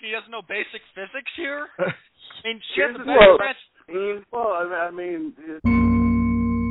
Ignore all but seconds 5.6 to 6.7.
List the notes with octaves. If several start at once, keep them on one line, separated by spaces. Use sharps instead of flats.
A#1 F#2 A#3 C6 C#7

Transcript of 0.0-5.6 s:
He doesn't know basic physics here. I mean, she Here's the the better thing. chance. I mean, Well, I I mean,